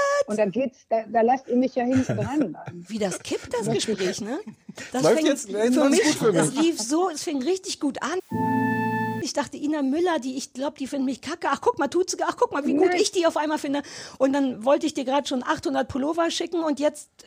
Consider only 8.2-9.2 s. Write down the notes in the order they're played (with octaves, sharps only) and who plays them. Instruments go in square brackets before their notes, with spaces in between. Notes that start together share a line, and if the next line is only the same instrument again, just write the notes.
[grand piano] A#2 F3 A3 C4 [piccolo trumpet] A5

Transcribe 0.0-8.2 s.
Und da geht's, da, da lasst ihr mich ja hinten dran. Dann. Wie das kippt, das Gespräch, ne? Das Läuft fing- jetzt- jetzt für mich, gut für das mich. lief so, es fing richtig gut an.